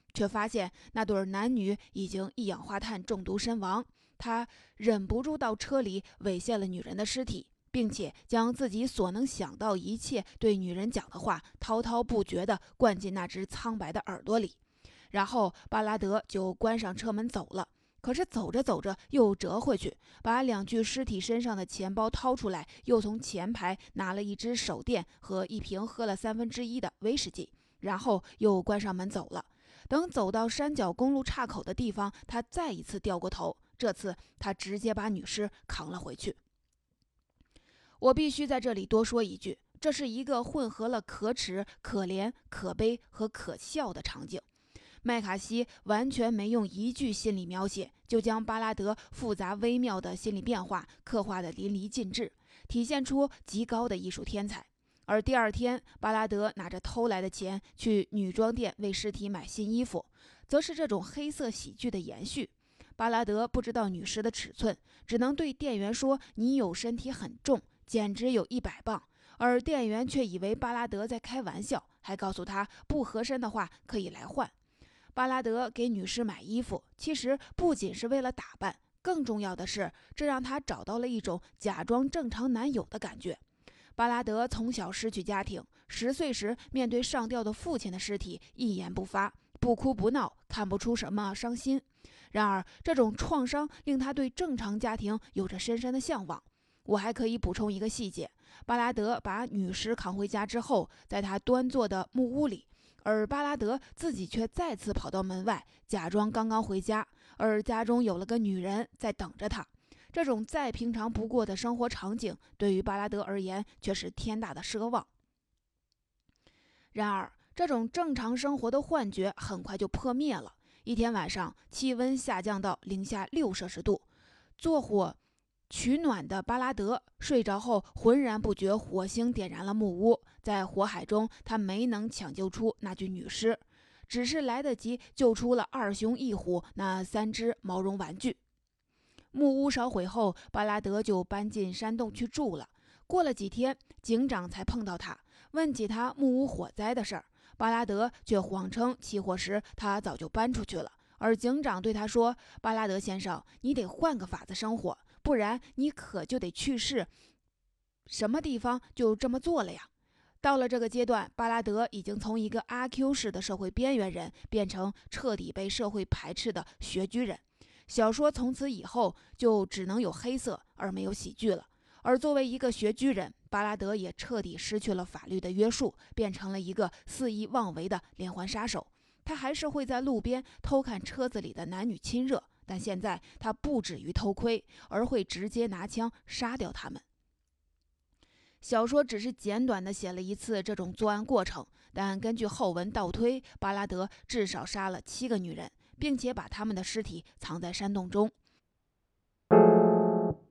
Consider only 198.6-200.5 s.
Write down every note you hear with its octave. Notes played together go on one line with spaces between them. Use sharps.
F3 F#3 G#3 A3 G#4 A4